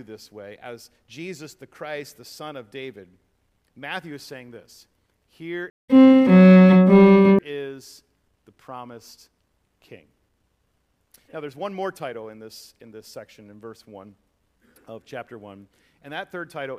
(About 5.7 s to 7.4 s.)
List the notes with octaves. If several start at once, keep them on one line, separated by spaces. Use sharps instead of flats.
C4
F#3
G3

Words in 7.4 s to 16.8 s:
is the promised king. Now, there's one more title in this, in this section, in verse 1 of chapter 1, and that third title